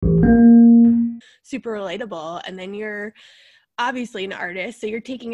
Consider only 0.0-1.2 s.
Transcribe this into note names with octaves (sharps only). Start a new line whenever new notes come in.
A1
A#3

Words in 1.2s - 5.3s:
super relatable. And then you're obviously an artist, so you're taking